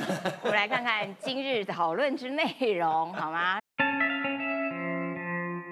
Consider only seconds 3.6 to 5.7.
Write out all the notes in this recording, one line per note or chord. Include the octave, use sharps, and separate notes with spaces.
C#4 A5
E5
F5
C#4
E5
F3
F3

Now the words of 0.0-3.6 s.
我们来看看今日讨论之内容，好吗？